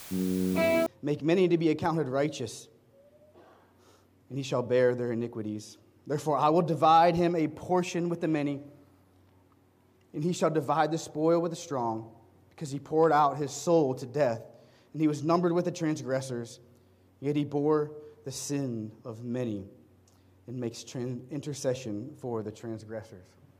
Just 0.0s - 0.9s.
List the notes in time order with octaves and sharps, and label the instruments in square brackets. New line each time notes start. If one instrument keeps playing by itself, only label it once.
[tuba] F#2
[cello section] E2 E4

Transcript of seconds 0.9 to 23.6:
make many to be accounted righteous, and he shall bear their iniquities. Therefore, I will divide him a portion with the many, and he shall divide the spoil with the strong, because he poured out his soul to death and he was numbered with the transgressors, yet he bore the sin of many and makes intercession for the transgressors.